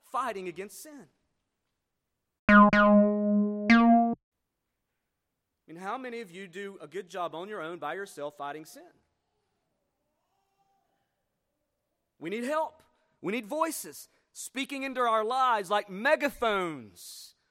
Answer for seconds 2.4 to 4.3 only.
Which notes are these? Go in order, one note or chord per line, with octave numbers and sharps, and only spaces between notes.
G#3
G#3
A#3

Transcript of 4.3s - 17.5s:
I mean, how many of you do a good job on your own by yourself fighting sin? We need help. We need voices speaking into our lives like megaphones,